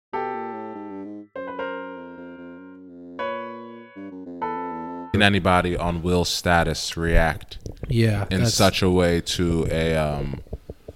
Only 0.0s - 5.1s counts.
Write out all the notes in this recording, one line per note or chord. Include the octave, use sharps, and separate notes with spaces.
B2 G4 A4
A#2
A2
G#2
G2
G#2
F#2 C5
B4
A#4 C5
F2
F2
F2
F#2
F2
A#2 B4 C#5
G2
F#2
F2
E2 A4 B4
F2
E2
F2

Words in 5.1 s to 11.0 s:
seen anybody on Will's status react Yeah. in such a way to a um